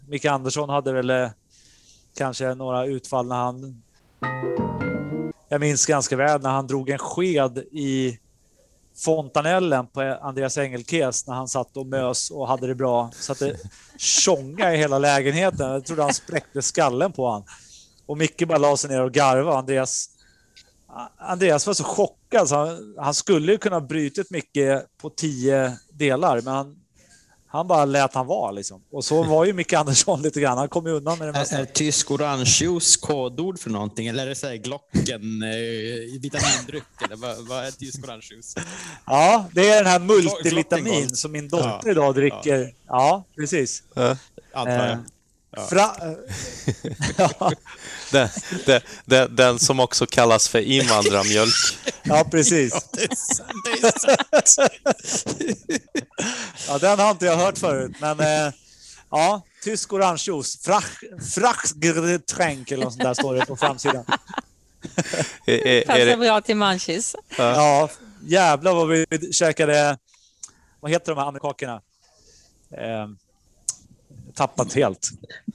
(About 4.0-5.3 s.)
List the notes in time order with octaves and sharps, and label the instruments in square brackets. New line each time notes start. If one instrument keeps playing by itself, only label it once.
[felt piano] C3 C4 A5 D#6 A#6 B6
F4 G4 B4
C2 F2 A3 A#5
F#1 F2 B4 F6 C7
G1
D#3 A#3 E4